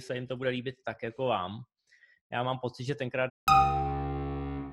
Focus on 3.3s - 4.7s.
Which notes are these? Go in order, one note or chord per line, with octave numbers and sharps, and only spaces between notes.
C#2 G5 D#6